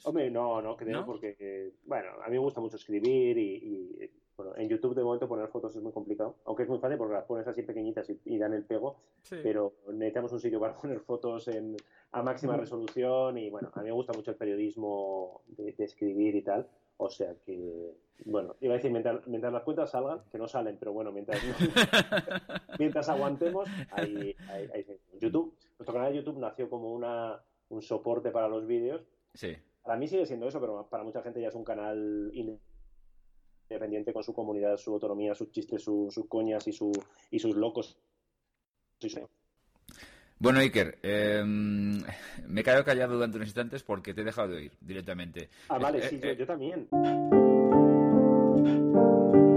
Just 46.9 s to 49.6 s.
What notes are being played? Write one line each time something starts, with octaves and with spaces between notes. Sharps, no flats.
D3 F4
A3 C4 G4
D3 A4
A3 C4
D3
G3 A#3
D3 G4